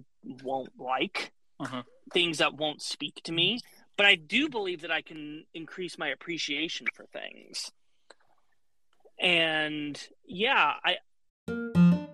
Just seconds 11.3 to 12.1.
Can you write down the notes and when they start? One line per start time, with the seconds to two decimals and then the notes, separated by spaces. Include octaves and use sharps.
11.48 A#3
11.75 F3
11.92 D4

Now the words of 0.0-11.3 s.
won't like, Mhm. things that won't speak to me. But I do believe that I can increase my appreciation for things. And yeah, I